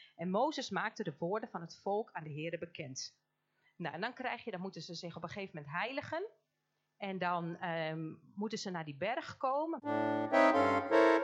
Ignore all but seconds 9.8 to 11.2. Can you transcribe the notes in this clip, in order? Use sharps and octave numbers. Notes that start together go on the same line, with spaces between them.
A2 D4
C4 D#4 B4 C#5 E5 G5
G2 C#4 A4 F5 C6
E4 A4 A#4 C5 C#5